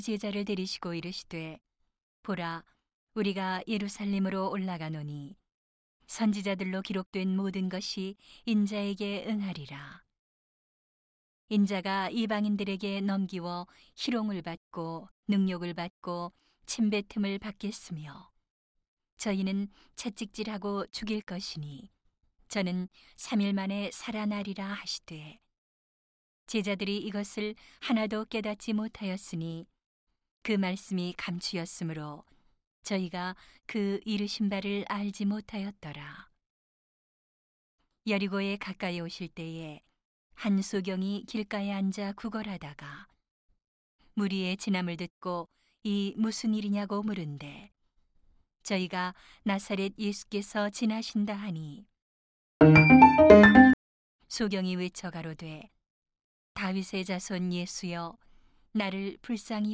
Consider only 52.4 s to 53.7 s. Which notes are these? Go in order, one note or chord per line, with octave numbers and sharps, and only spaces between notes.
D#3
D7
C4
A5
D#4
G#3
A6
C4